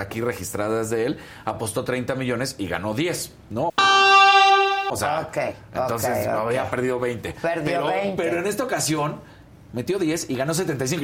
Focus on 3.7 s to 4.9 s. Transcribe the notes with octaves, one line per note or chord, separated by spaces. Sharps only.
G4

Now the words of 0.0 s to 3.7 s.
aquí registradas de él, apostó 30 millones y ganó 10, ¿no?